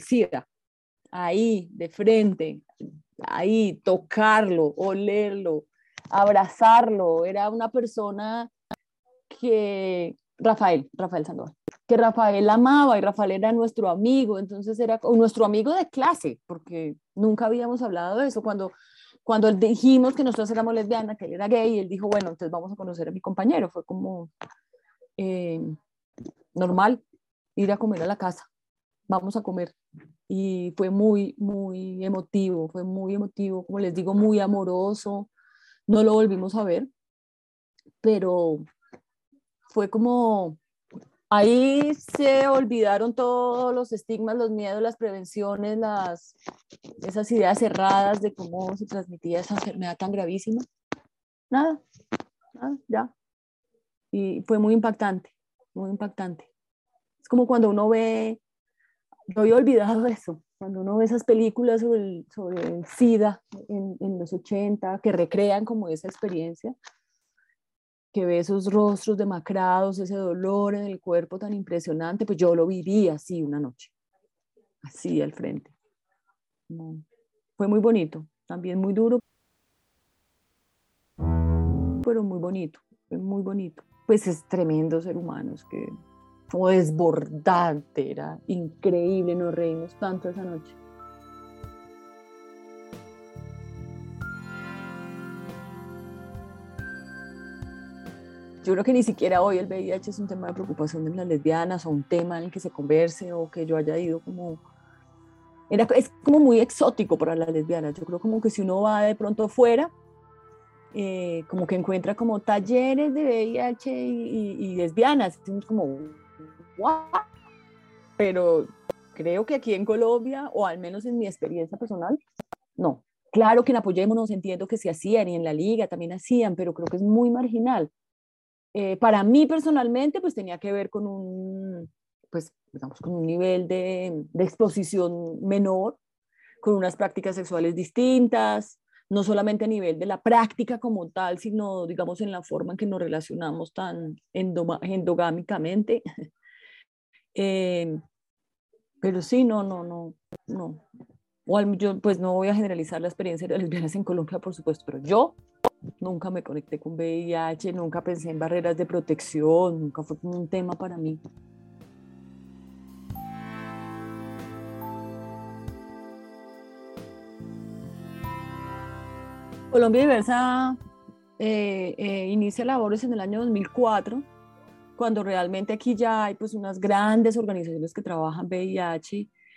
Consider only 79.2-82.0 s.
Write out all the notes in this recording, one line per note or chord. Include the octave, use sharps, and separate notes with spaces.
E2
F1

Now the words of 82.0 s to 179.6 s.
pero muy bonito, fue muy bonito. Pues es tremendo ser humano, es que como desbordante, era increíble, nos reímos tanto esa noche. Yo creo que ni siquiera hoy el VIH es un tema de preocupación de las lesbianas o un tema en el que se converse o que yo haya ido como... Era, es como muy exótico para las lesbianas. Yo creo como que si uno va de pronto fuera, eh, como que encuentra como talleres de VIH y, lesbianas. Es como, ¡wow! Pero creo que aquí en Colombia, o al menos en mi experiencia personal, no. Claro que en Apoyémonos entiendo que se hacían y en la liga también hacían, pero creo que es muy marginal. Eh, para mí personalmente, pues tenía que ver con un, pues, digamos, con un nivel de, de, exposición menor, con unas prácticas sexuales distintas, no solamente a nivel de la práctica como tal, sino, digamos, en la forma en que nos relacionamos tan endogámicamente. eh, pero sí, no, no, no, no. O yo, pues no voy a generalizar la experiencia de las lesbianas en Colombia, por supuesto, pero yo nunca me conecté con VIH, nunca pensé en barreras de protección, nunca fue un tema para mí. Colombia Diversa eh, eh, inicia labores en el año 2004, cuando realmente aquí ya hay pues unas grandes organizaciones que trabajan VIH,